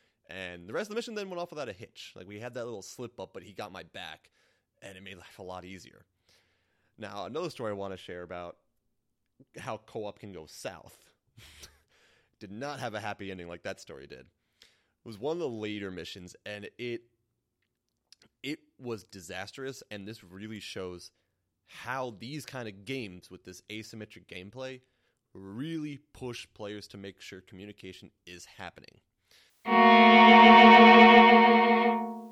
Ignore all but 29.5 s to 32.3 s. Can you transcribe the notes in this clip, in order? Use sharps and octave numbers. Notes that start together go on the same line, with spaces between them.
A3 A#3 F#4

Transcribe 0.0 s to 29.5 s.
And the rest of the mission then went off without a hitch. Like we had that little slip up, but he got my back, and it made life a lot easier. Now another story I want to share about how co-op can go south. did not have a happy ending like that story did. It was one of the later missions, and it it was disastrous and this really shows how these kind of games with this asymmetric gameplay really push players to make sure communication is happening.